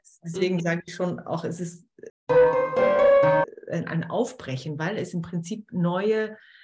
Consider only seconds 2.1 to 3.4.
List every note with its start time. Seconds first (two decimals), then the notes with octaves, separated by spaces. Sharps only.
2.29 D#3 B4
2.53 C5
2.76 G3 A#3 C5
2.99 C#5
3.23 D#3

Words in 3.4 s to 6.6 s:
äh, ein Aufbrechen, weil es im Prinzip neue,